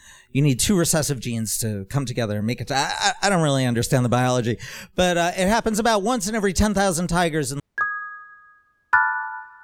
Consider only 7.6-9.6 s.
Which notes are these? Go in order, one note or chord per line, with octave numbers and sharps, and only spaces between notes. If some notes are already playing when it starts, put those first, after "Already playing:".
D#6 G#6
A5 B5 D6 F6 F#6 A6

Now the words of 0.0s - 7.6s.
you need two recessive genes to come together and make it. I, I don't really understand the biology, but uh, it happens about once in every 10,000 tigers in